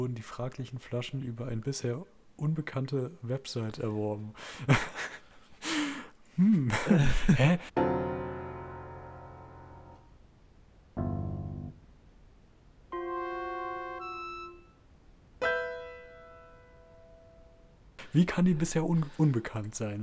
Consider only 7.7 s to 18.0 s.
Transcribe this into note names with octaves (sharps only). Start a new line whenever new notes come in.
F1 D3 F#3 C4 F4 A5
G1 E2 F4 E5
F4 F#4 C5 C6
E6
B4 E5 G6